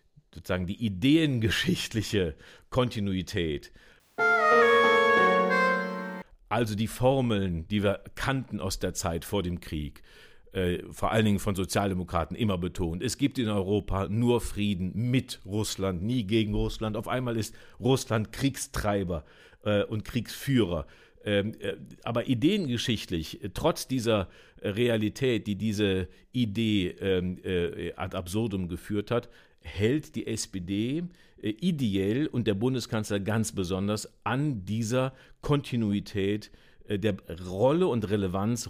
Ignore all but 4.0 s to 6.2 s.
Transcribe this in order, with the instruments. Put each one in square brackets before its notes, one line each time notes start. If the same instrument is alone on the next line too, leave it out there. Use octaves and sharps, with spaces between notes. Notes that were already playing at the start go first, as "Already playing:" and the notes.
[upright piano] A3 A4 [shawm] F5
[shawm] D#5
[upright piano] A#3 A#4
[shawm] C#5
[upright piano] A3 A4
F#3 F#4
[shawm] C5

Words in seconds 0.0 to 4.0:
sozusagen die ideengeschichtliche Kontinuität,